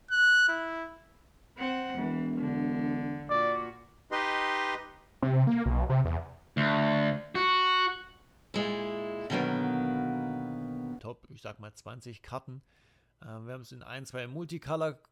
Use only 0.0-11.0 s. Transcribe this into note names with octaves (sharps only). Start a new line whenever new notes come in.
F#6
E4
C4 F#5
E1 E3
D3
A#2 F#4 D5
D#4 G4 B4 D#5 C6
C3
A#3
B1
C3
E2
D2
F#4
A#2 G#3 E4
B2 D3 D#3 F#3 A#3 B3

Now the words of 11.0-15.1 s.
Top, ich sag mal 20 Karten. Äh, wir haben es in ein, zwei Multicolor